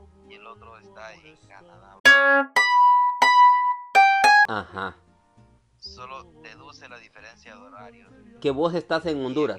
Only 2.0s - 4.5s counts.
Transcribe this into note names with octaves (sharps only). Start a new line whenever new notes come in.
C#4
B5
B5
G5
G#5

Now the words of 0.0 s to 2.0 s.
y el otro está en Canadá.